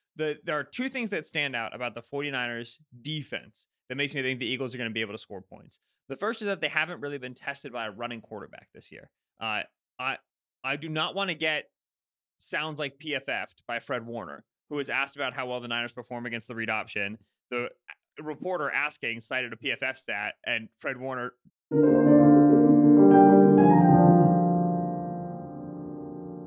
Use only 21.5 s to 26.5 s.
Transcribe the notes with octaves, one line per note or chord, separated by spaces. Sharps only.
D3 A#4
C5
A#3
C5
D3 D5
D3 F5
A#3
A#3
D3
D3
G3
G3 G5
G3
D3
F3 G#5
A#5
F3
G5
F3 D5
F3
F3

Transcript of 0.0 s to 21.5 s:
The, there are two things that stand out about the 49ers defense that makes me think the Eagles are going to be able to score points. The first is that they haven't really been tested by a running quarterback this year. Uh, I I do not want to get sounds like PFF'd by Fred Warner, who was asked about how well the Niners perform against the read option. The reporter asking cited a PFF stat, and Fred Warner